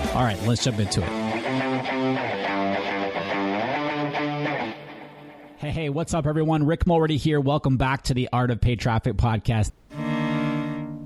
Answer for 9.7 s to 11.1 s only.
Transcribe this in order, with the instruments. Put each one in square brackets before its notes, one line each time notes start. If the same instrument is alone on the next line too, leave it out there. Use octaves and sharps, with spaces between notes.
[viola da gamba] D3 D#3 A#3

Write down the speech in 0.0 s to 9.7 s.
All right, let's jump into it. What's up, everyone? Rick Mulready here. Welcome back to the Art of Paid Traffic podcast.